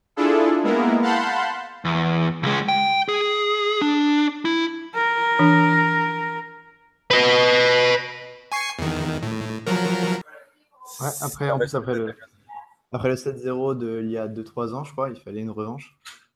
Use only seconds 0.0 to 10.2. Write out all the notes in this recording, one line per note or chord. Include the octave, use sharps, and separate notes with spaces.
D4 E4 F4 G#4 A4
G#3 A#3 B3 E4 A#4
F5 F#5 A5 B5 C6 G6
E2
C#2 G#3
G5
G#4
D4
E4
A#4
E3 D4
B4 D#5
G#5 C#6 C7
E2 D#3
A2
F3 F#3 A#4